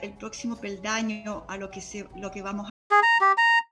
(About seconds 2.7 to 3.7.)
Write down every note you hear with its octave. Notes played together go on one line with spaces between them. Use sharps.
G#4
A#5
G4
A#5